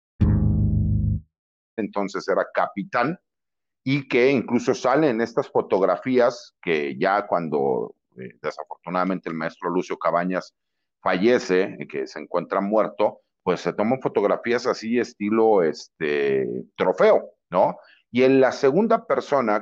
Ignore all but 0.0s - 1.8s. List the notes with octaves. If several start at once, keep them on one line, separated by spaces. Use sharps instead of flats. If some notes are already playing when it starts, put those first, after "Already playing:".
A1 D#2 G#2